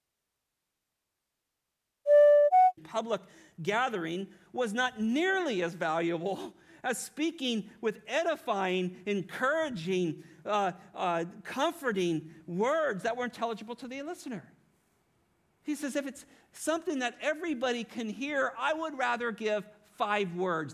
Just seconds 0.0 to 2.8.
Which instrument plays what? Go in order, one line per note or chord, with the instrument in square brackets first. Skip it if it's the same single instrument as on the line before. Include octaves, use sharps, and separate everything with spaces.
[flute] D5
F#5